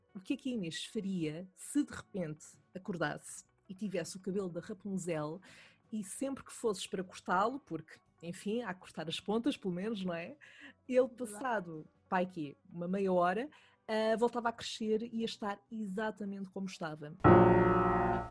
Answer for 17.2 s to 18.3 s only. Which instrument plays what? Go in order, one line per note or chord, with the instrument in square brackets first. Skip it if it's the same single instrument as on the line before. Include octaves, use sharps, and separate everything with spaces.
[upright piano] A#1 A#2 F#3